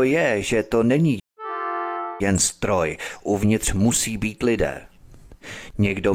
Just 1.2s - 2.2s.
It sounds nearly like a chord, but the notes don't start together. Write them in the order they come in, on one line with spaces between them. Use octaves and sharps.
A4 G4 F4